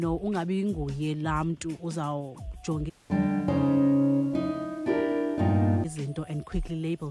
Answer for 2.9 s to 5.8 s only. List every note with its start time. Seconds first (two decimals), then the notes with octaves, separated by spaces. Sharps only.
3.10 D3 G3 D4 D#5
3.48 C#3 C#4 D#4 C5
4.33 D#4 E4
4.86 D4 E4 G4 G#4 A#4
5.38 G2 A#2 B3 D#4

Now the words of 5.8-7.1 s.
izinto and quickly label